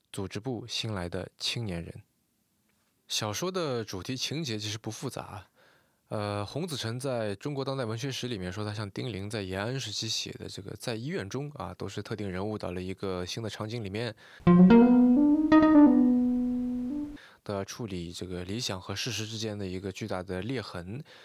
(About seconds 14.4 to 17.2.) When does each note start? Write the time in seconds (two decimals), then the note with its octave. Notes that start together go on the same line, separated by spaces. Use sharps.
14.47 F3
14.59 F#3
14.70 A#3
14.82 B3
15.17 D4
15.34 D#4
15.52 D#4
15.62 D#4
15.75 D4
15.86 B3
16.90 D4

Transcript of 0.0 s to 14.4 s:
《组织部新来的青年人》。小说的主题情节其实不复杂。呃，洪子成在中国当代文学史里面说，他像丁玲在延安时期写的这个，在医院中啊，都是特定人物到了一个新的场景里面，